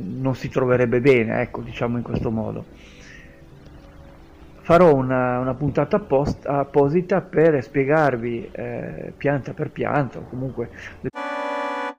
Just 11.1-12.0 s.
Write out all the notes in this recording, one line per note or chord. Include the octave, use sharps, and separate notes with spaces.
B3 C#4 D4 B4 D5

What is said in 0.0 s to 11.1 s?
non si troverebbe bene, ecco, diciamo in questo modo. Farò una, una puntata post, apposita per spiegarvi eh, pianta per pianta, o comunque le